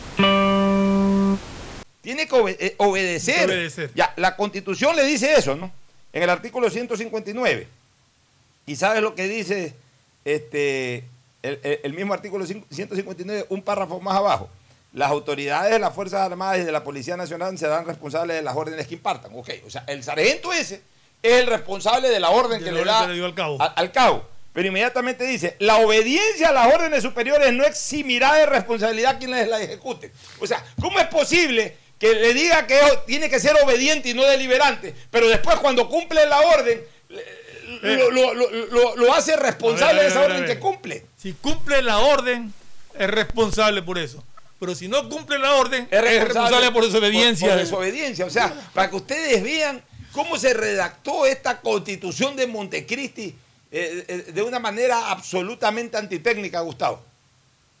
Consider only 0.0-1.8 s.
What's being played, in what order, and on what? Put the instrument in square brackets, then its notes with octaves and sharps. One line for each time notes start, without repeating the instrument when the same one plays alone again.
[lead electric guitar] G3 D5